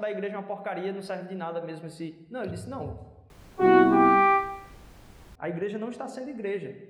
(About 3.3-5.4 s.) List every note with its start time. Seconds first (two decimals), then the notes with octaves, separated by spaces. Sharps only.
3.60 C3 G3 B3 E4 F#4
3.91 G4